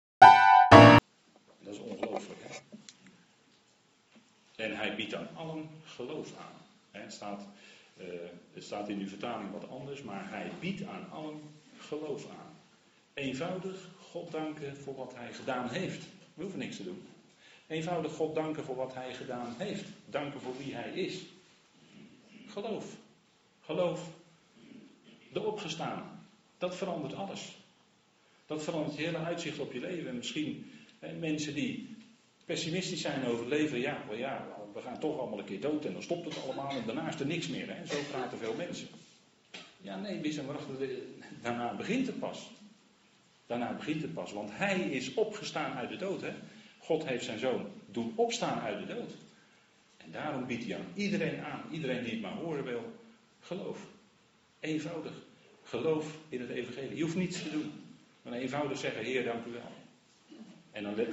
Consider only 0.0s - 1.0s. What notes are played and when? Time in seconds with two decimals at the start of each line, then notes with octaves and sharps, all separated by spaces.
0.22 F#5 G5 A5 B5
0.72 A1 A#2 D4 E5 A#5 C#6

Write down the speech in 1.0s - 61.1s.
Dat is ongelooflijk. En hij biedt aan allen geloof aan. Het staat, uh, het staat in uw vertaling wat anders, maar hij biedt aan allen geloof aan. Eenvoudig God danken voor wat hij gedaan heeft. We hoeven niks te doen. Eenvoudig God danken voor wat hij gedaan heeft. Danken voor wie hij is. Geloof. Geloof. De opgestaan. Dat verandert alles. Dat verandert je hele uitzicht op je leven. En misschien mensen die pessimistisch zijn over het leven. Ja, ja, we gaan toch allemaal een keer dood en dan stopt het allemaal en daarna is er niks meer. Hè. Zo praten veel mensen. Ja, nee, en daarna begint het pas. Daarna begint het pas, want hij is opgestaan uit de dood. Hè? God heeft zijn zoon doen opstaan uit de dood. En daarom biedt hij aan iedereen aan, iedereen die het maar horen wil, geloof. Eenvoudig. Geloof in het evangelie. Je hoeft niets te doen. Maar eenvoudig zeggen, Heer, dank u wel. En dan